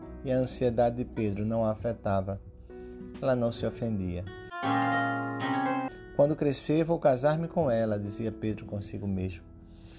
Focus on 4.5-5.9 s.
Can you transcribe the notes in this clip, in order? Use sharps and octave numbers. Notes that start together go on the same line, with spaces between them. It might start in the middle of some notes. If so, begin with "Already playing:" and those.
Already playing: F4
A#2 G#3 C#4 G4
D#5
F5
D#5
C3 G3 C#4 D#5
C#5
C5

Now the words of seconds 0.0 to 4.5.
e a ansiedade de Pedro não a afetava. Ela não se ofendia.